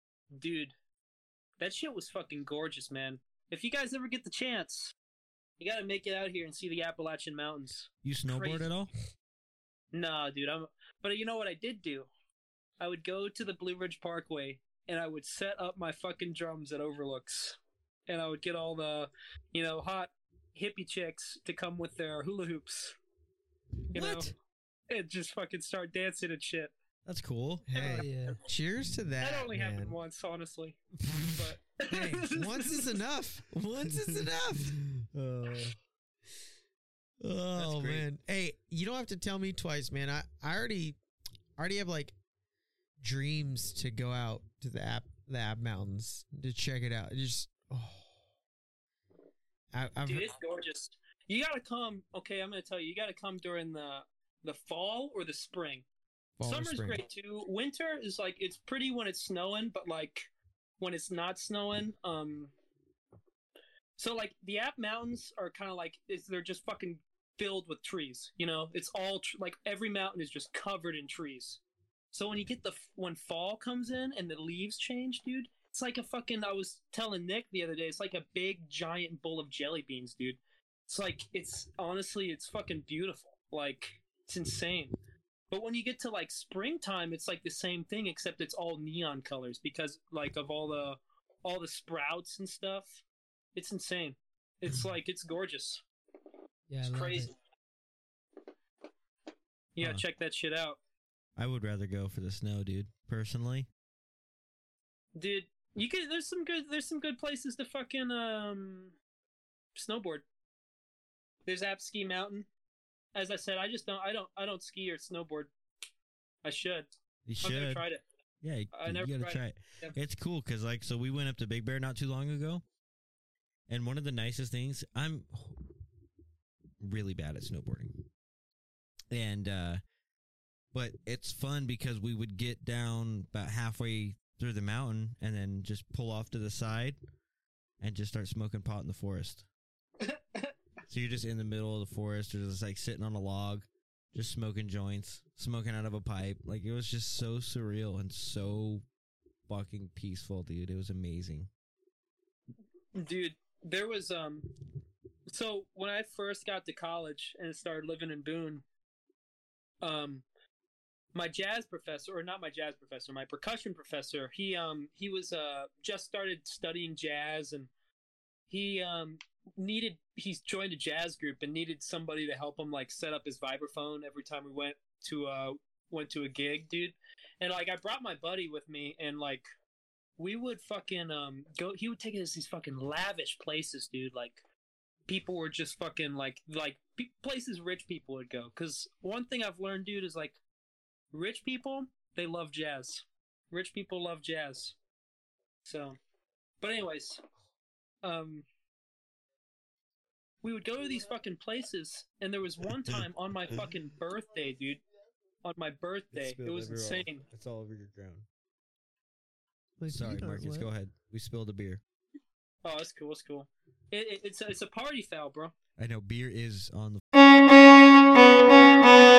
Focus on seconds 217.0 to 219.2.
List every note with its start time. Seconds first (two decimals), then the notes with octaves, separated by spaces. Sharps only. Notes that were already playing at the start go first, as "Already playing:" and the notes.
217.15 C#4
217.49 C#4
218.16 B3
218.50 C#4
218.83 B3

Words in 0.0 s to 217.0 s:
Dude, that shit was fucking gorgeous, man. If you guys ever get the chance, you gotta make it out here and see the Appalachian Mountains. You snowboard Crazy. at all? Nah, dude, I'm. But you know what I did do? I would go to the Blue Ridge Parkway and I would set up my fucking drums at Overlooks, and I would get all the, you know, hot hippie chicks to come with their hula hoops. You What? know, and just fucking start dancing and shit. That's cool. Hey, yeah. cheers to that. That only man. happened once, honestly. But Hey, once is enough. Once is enough. Uh, Oh man. Hey, you don't have to tell me twice, man. I, I already already have like dreams to go out to the app the app mountains to check it out. It just oh I, I've Dude, it's gorgeous. You gotta come. Okay, I'm gonna tell you. You gotta come during the the fall or the spring. fall Summer's spring. great too. Winter is like it's pretty when it's snowing, but like when it's not snowing, um. So like the App Mountains are kind of like is they're just fucking filled with trees. You know, it's all tr- like every mountain is just covered in trees. So when you get the when fall comes in and the leaves change, dude, it's like a fucking. I was telling Nick the other day, it's like a big giant bowl of jelly beans, dude. It's like it's honestly, it's fucking beautiful. Like it's insane. But when you get to like springtime, it's like the same thing, except it's all neon colors because like of all the all the sprouts and stuff. It's insane. It's like it's gorgeous. Yeah, It's love crazy. it. Yeah, Huh. check that shit out, I would rather go for the snow, dude. Personally, dude. You could. There's some good. There's some good places to fucking um snowboard. There's App Ski Mountain. As I said, I just don't. I don't. I don't ski or snowboard. I should. you I've never should. tried it. Yeah, you, I you never gotta tried try it. it. Yeah. It's cool because like so we went up to Big Bear not too long ago, and one of the nicest things I'm really bad at snowboarding, and uh but it's fun because we would get down about halfway through the mountain and then just pull off to the side and just start smoking pot in the forest. so you're just in the middle of the forest or just like sitting on a log just smoking joints, smoking out of a pipe. Like it was just so surreal and so fucking peaceful, dude. It was amazing. dude there was um so when i first got to college and started living in boone um my jazz professor or not my jazz professor my percussion professor he um he was uh just started studying jazz and he um needed he's joined a jazz group and needed somebody to help him like set up his vibraphone every time we went to uh went to a gig dude. And like i brought my buddy with me and like we would fucking um go he would take us these fucking lavish places dude. Like people were just fucking like like pe- places rich people would go. Because one thing i've learned dude is like rich people they love jazz. Rich people love jazz. So but anyways um we would go to these fucking places and there was one time on my fucking birthday dude. On my birthday it was insane. It's all over your ground. My Sorry, feet aren't Marcus. wet. Go ahead. We spilled a beer. oh it's cool it's cool it, it, it's a, it's a party foul bro I know beer is on the